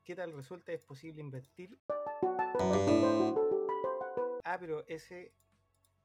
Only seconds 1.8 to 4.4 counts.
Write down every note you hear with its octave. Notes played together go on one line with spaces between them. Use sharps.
D5
A5
F#4
A5
F#2 B4
G2 D5
A2 D4
C5
F#4
A4
G4
B5
C5
F#5
B4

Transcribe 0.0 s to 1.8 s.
¿Qué tal resulta? ¿Es posible invertir?